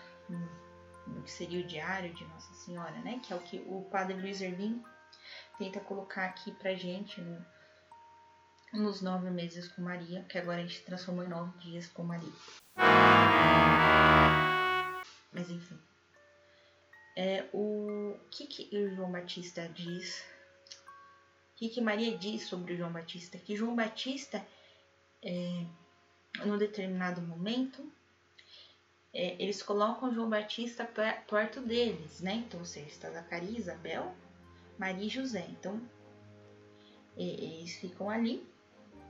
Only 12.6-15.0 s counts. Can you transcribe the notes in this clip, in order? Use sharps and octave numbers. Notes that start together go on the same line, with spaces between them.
G#2 E3 A#3 D#4 F#4
E2 D#3 A#3 D#4 E4
D#2 D#3 A#3 E4 F#4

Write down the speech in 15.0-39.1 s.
Mas enfim. É, o que, que o João Batista diz? O que, que Maria diz sobre o João Batista? Que João Batista, é, num determinado momento, é, eles colocam João Batista perto deles, né? Então, ou seja, está Zacarias, Isabel, Maria e José. Então, eles ficam ali